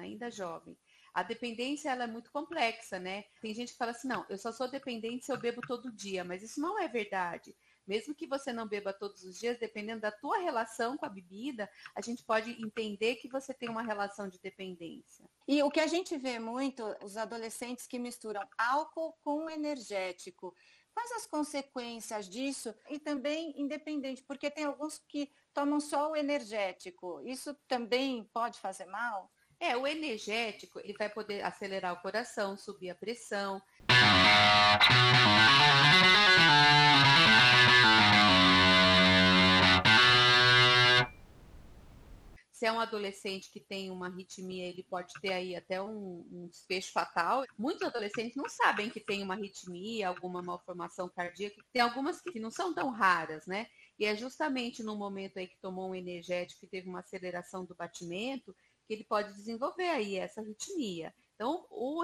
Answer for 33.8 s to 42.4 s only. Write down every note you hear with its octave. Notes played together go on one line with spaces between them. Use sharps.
B2
G#2
F#2
G#2
B2
B2
G#2
A2
C#3
D3
C#3
D3
F#3
F#3
G#3
F#3
E3
D3
C#3
C#3
E3
A2
B2
B2
B2
A2
G#2
G#2
F#2
F#2
A2
B2